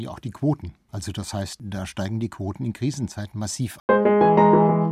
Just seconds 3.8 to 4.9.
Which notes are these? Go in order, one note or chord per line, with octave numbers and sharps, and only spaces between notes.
G#3 C5
G#3
E3 G#5
G#3 A#5
E3
G#3